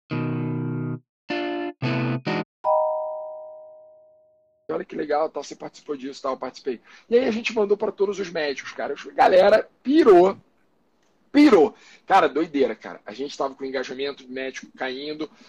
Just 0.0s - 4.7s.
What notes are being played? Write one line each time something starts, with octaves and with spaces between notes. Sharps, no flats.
B2 D#3
D4 F4
C3 A3 B3 E4
E3 G#3 D4 D#4 F#4
D#5 F#5 G5 A#5 B5